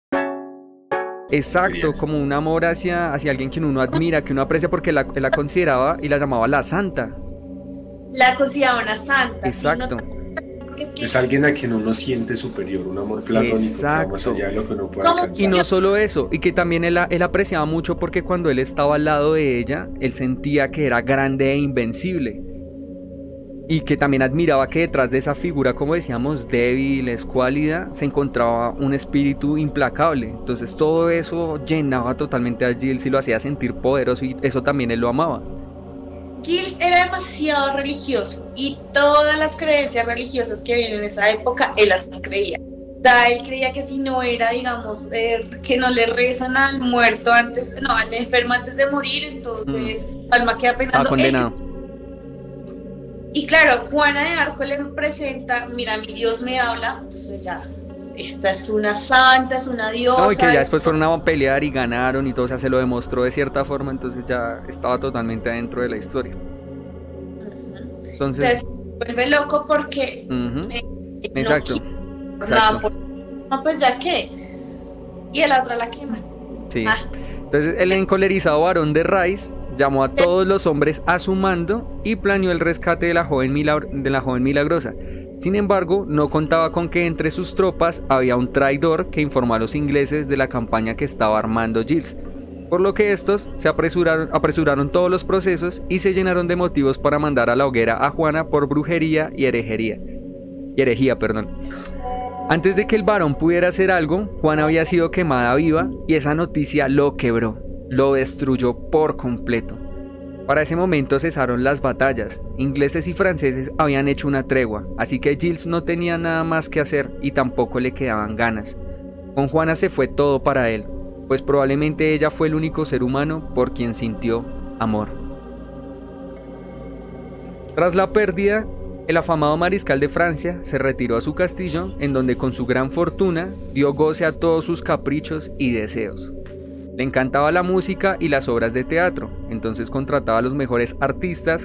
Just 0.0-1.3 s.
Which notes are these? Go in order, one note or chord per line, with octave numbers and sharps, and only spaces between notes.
C#4 F#4 C#5 E5 A5
F#4 A4 C#5 G#5